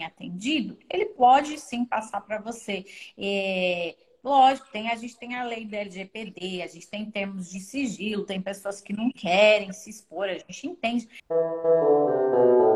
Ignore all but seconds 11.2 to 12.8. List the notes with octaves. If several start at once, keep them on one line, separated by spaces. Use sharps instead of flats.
E3
E3
D3
C3
B2
A2